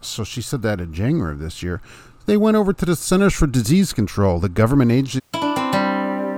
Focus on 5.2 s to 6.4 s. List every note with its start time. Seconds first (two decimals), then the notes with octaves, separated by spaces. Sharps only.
5.34 E4
5.42 D4
5.56 C4
5.73 G3